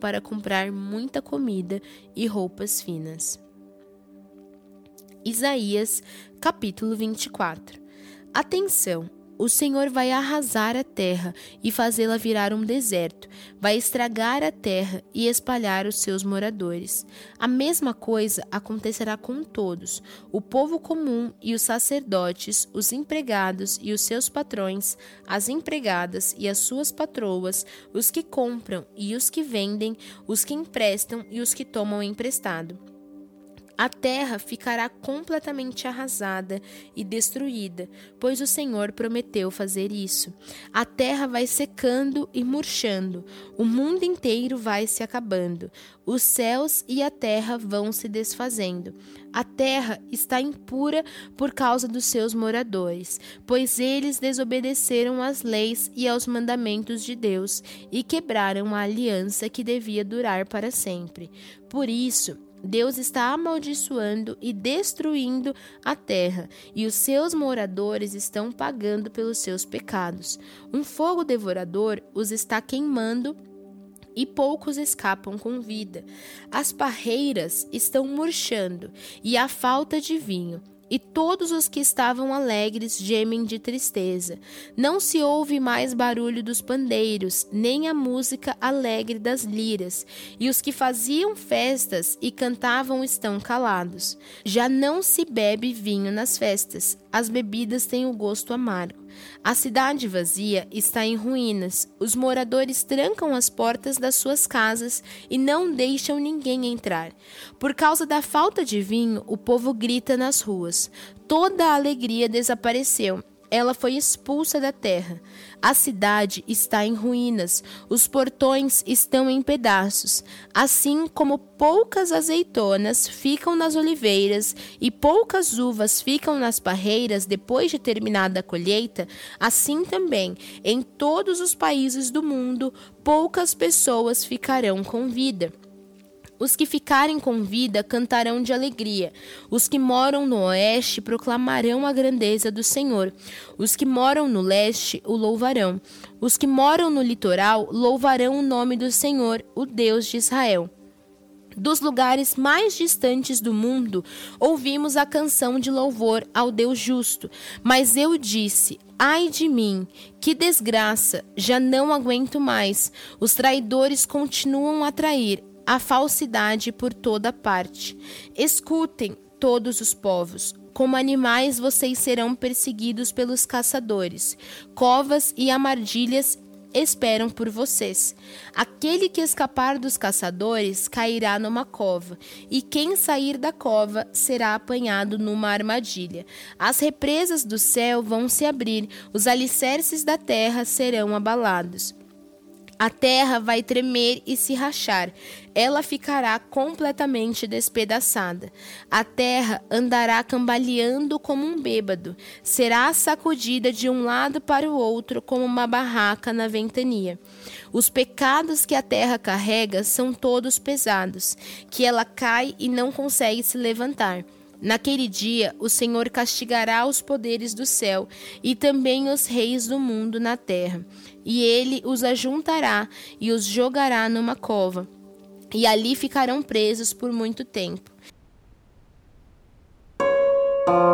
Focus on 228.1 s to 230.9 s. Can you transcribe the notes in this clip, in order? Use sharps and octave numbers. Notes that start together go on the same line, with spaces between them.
C#5
F3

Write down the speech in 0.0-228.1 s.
para comprar muita comida e roupas finas. Isaías, capítulo 24. Atenção! O Senhor vai arrasar a terra e fazê-la virar um deserto, vai estragar a terra e espalhar os seus moradores. A mesma coisa acontecerá com todos: o povo comum e os sacerdotes, os empregados e os seus patrões, as empregadas e as suas patroas, os que compram e os que vendem, os que emprestam e os que tomam emprestado a terra ficará completamente arrasada e destruída, pois o Senhor prometeu fazer isso. A terra vai secando e murchando, o mundo inteiro vai se acabando, os céus e a terra vão se desfazendo. A terra está impura por causa dos seus moradores, pois eles desobedeceram às leis e aos mandamentos de Deus e quebraram a aliança que devia durar para sempre. Por isso, Deus está amaldiçoando e destruindo a terra, e os seus moradores estão pagando pelos seus pecados. Um fogo devorador os está queimando e poucos escapam com vida. As parreiras estão murchando e há falta de vinho e todos os que estavam alegres gemem de tristeza. Não se ouve mais barulho dos pandeiros, nem a música alegre das liras, e os que faziam festas e cantavam estão calados. Já não se bebe vinho nas festas, as bebidas têm o gosto amargo. A cidade vazia está em ruínas. Os moradores trancam as portas das suas casas e não deixam ninguém entrar. Por causa da falta de vinho, o povo grita nas ruas. Toda a alegria desapareceu ela foi expulsa da terra. A cidade está em ruínas, os portões estão em pedaços, assim como poucas azeitonas ficam nas oliveiras e poucas uvas ficam nas parreiras depois de terminada a colheita, assim também em todos os países do mundo poucas pessoas ficarão com vida. Os que ficarem com vida cantarão de alegria. Os que moram no oeste proclamarão a grandeza do Senhor. Os que moram no leste o louvarão. Os que moram no litoral louvarão o nome do Senhor, o Deus de Israel. Dos lugares mais distantes do mundo, ouvimos a canção de louvor ao Deus justo. Mas eu disse: Ai de mim, que desgraça, já não aguento mais. Os traidores continuam a trair, a falsidade por toda parte. Escutem, todos os povos. Como animais vocês serão perseguidos pelos caçadores. Covas e armadilhas esperam por vocês. Aquele que escapar dos caçadores cairá numa cova, e quem sair da cova será apanhado numa armadilha. As represas do céu vão se abrir, os alicerces da terra serão abalados. A terra vai tremer e se rachar, ela ficará completamente despedaçada. A terra andará cambaleando como um bêbado, será sacudida de um lado para o outro como uma barraca na ventania. Os pecados que a terra carrega são todos pesados, que ela cai e não consegue se levantar. Naquele dia, o Senhor castigará os poderes do céu e também os reis do mundo na terra, e ele os ajuntará e os jogará numa cova, e ali ficarão presos por muito tempo,